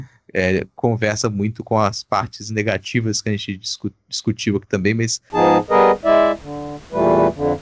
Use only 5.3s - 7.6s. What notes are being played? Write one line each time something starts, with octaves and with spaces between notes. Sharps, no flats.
G#2 F3 B3 D#4 G#4 A5
G3 B3 G#4 A#4 B4 D#5
G#3 E4 D5 E5
D3
E2 A#2 E3 G3 A3 B4
F2 D3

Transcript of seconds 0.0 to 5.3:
é, conversa muito com as partes negativas que a gente discu discutiu aqui também, mas